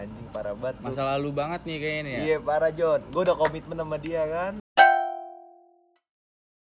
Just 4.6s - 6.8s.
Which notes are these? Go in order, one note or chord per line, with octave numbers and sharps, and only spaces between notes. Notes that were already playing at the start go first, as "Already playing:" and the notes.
F4 E5 F#5 G5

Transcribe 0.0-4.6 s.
anjing parah banget. Masa lalu banget nih kayaknya ya. Iya parah John, gue udah komitmen sama dia kan,